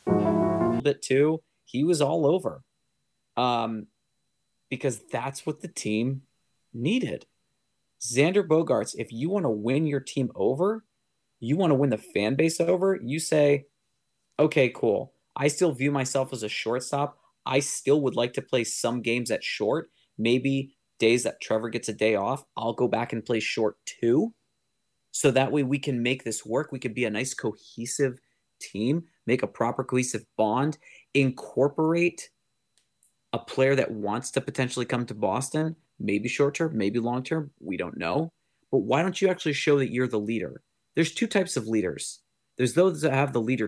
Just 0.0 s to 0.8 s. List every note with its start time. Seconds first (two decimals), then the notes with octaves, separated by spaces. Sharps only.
0.07 G#2 F3 G#3 F#4
0.25 E4
0.42 F#4
0.61 A#2 F4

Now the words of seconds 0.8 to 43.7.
bit too. He was all over. Um, because that's what the team needed. Xander Bogaerts, if you want to win your team over, you want to win the fan base over, you say, okay, cool. I still view myself as a shortstop. I still would like to play some games at short. Maybe days that Trevor gets a day off, I'll go back and play short too. So that way we can make this work. We can be a nice cohesive team, make a proper cohesive bond, incorporate a player that wants to potentially come to Boston, maybe short term, maybe long term, we don't know. But why don't you actually show that you're the leader? There's two types of leaders. There's those that have the leader